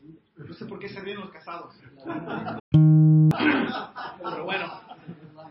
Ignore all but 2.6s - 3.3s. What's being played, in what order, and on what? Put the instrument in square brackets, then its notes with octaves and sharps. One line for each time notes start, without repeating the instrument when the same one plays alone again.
[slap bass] D#3